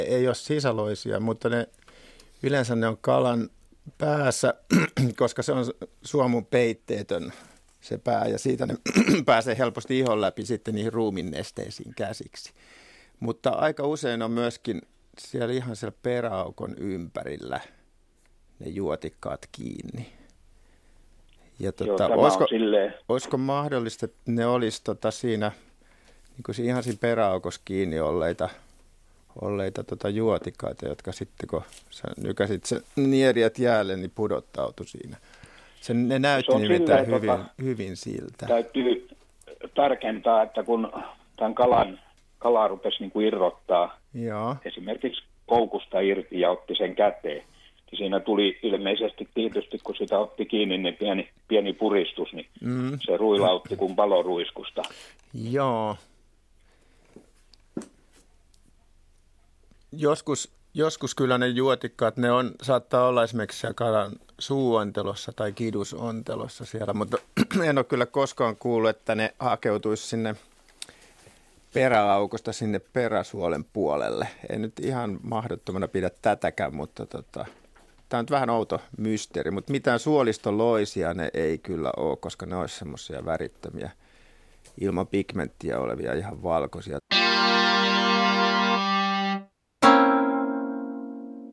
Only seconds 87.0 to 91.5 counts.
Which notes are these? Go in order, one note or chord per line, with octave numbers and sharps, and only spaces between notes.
G3 A#3 F4
A#3 C4 C#4 E4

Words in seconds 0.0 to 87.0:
ei ole sisäloisia, mutta ne, yleensä ne on kalan päässä, koska se on suomun peitteetön se pää ja siitä ne pääsee helposti ihon läpi sitten niihin ruumin nesteisiin käsiksi. Mutta aika usein on myöskin siellä ihan siellä peräaukon ympärillä ne juotikkaat kiinni. Ja tuota, Joo, olisiko, olisiko mahdollista, että ne olisi tota siinä, niin kuin ihan siinä peräaukossa kiinni olleita, olleita tota juotikaita, jotka sitten kun sä nykäsit sen nieriät jäälle, niin pudottautui siinä. Se, ne näytti se nimittäin hyvin, tota, hyvin siltä. Täytyy tarkentaa, että kun tämän kalan, kala rupesi niin kuin irrottaa Joo. esimerkiksi koukusta irti ja otti sen käteen, niin siinä tuli ilmeisesti tietysti, kun sitä otti kiinni, niin pieni, pieni puristus, niin mm. se ruilautti kuin paloruiskusta. Joo. Joskus Joskus kyllä ne juotikkaat, ne on, saattaa olla esimerkiksi kalan suuontelossa tai kidusontelossa siellä, mutta en ole kyllä koskaan kuullut, että ne hakeutuisi sinne peräaukosta sinne peräsuolen puolelle. En nyt ihan mahdottomana pidä tätäkään, mutta tota, tämä on nyt vähän outo mysteeri, mutta mitään suolistoloisia ne ei kyllä ole, koska ne olisi semmoisia värittömiä ilman pigmenttiä olevia ihan valkoisia